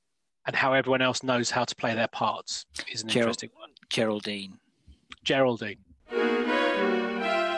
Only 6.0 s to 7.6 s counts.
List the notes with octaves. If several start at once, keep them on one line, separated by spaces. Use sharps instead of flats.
A#3 B3 D#4 F#4 G#4 A#4
D#4 F4 B4 C#5
G3 A#3 F#4
F4 E5 G5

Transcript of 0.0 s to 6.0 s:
and how everyone else knows how to play their parts is an Gerald- interesting one. Geraldine. Geraldine,